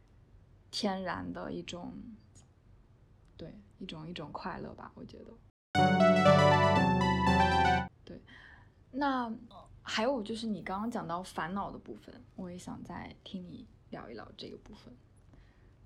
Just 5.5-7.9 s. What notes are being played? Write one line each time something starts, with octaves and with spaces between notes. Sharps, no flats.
G2 D3 F#3 F#5
E5
E5
G2 D3 F#3 D5
B5
A5
B5
E2 C3 F#3 C4 A5
B5
E2 C3 F#3 C4 A5
G5
G5
F#5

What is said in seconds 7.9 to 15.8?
对，那还有就是你刚刚讲到烦恼的部分，我也想再听你聊一聊这个部分。